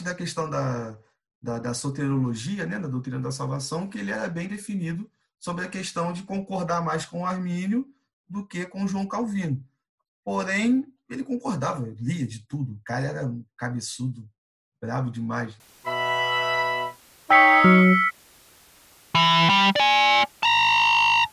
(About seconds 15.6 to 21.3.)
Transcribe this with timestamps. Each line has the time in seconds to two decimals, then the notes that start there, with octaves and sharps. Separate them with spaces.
15.87 B2 E5 B5
17.30 D#4 C#5 G5 E6 B6 C#7
17.64 F#3 F6
19.15 E3
19.49 G3
19.76 D5 G#5
20.43 A5 A#5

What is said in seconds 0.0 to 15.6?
da questão da, da, da soteriologia, né, da doutrina da salvação, que ele era bem definido sobre a questão de concordar mais com Armínio do que com João Calvino. Porém, ele concordava, lia de tudo. O cara era um cabeçudo, bravo demais